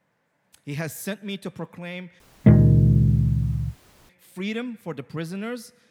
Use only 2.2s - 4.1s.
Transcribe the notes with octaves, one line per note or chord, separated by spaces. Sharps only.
C#2 A#2 D#3 G#3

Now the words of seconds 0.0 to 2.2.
He has sent me to proclaim